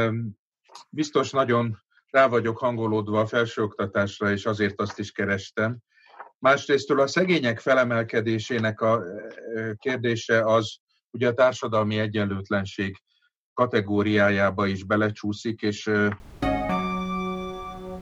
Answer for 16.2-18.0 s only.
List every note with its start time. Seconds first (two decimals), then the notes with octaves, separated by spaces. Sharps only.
16.42 G#1 C#4 D#5 F#5
16.69 F#3 D6